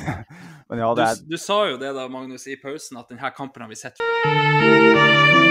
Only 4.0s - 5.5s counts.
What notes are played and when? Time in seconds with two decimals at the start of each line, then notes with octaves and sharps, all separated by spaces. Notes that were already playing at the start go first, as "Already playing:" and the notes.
Already playing: A#4
4.23 D3 A4
4.60 A3 E4 G4 A#4
4.95 D3 D5
5.31 F3 C4 E4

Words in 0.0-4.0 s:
men ja, det er... du, du, sa jo det da, Magnus, i pausen, at denne kampen har vi sett